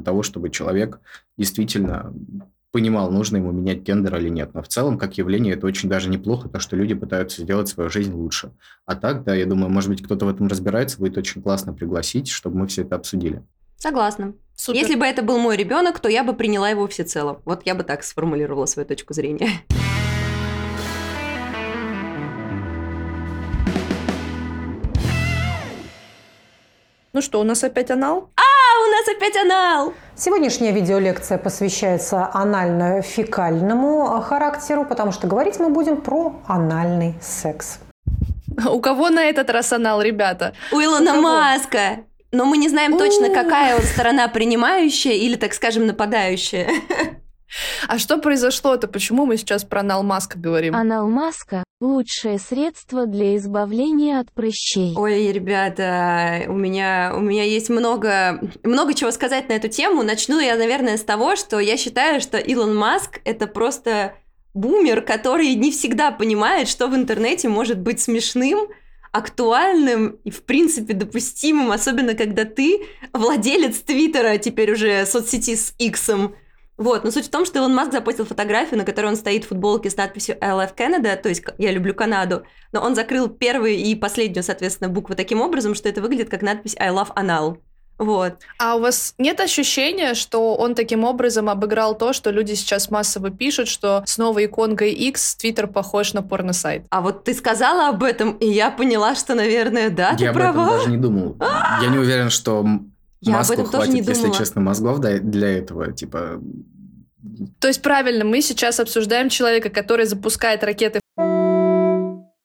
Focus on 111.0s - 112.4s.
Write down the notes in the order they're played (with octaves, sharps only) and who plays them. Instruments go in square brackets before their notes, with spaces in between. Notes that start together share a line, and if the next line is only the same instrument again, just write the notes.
[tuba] F#3 [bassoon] E4